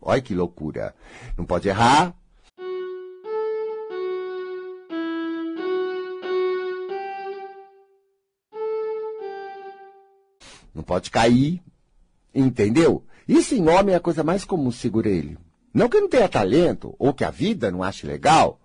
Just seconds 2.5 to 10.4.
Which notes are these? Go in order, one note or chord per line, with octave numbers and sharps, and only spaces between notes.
F#4
A4
F#4
E4
F#4
F#4
G4
A4
G4